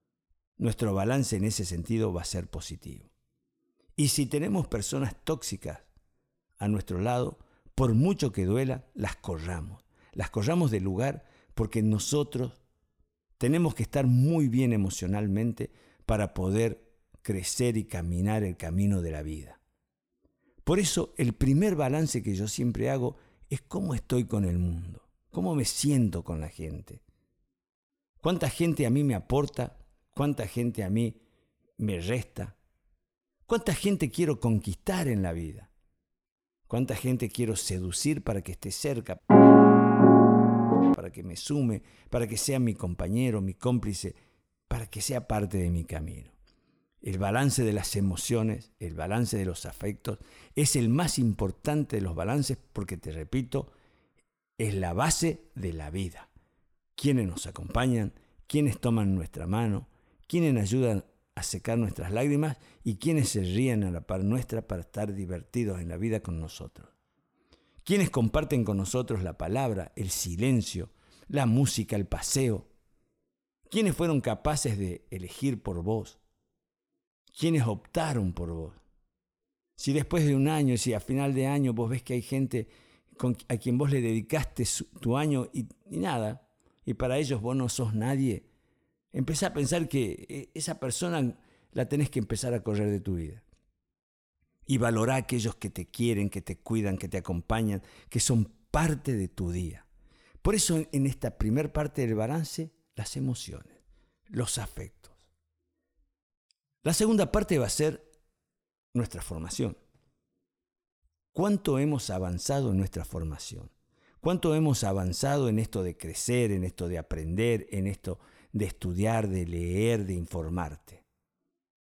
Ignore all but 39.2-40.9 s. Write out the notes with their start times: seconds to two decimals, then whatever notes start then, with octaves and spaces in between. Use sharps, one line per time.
39.30 A#2 G#3 C#4 F#4
39.99 A#2 G#3 C#4 F#4
40.70 F#3 C#4 F#4 A#4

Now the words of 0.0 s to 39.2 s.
nuestro balance en ese sentido va a ser positivo. Y si tenemos personas tóxicas a nuestro lado, por mucho que duela, las corramos. Las corramos del lugar porque nosotros tenemos que estar muy bien emocionalmente para poder crecer y caminar el camino de la vida. Por eso el primer balance que yo siempre hago es cómo estoy con el mundo, cómo me siento con la gente. ¿Cuánta gente a mí me aporta? ¿Cuánta gente a mí me resta? ¿Cuánta gente quiero conquistar en la vida? ¿Cuánta gente quiero seducir para que esté cerca,